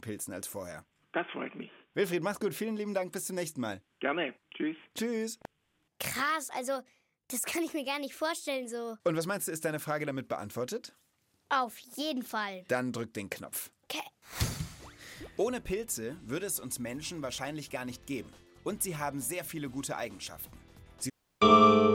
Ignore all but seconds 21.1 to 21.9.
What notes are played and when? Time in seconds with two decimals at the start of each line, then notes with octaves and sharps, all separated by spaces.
21.42 G#2 A3 D6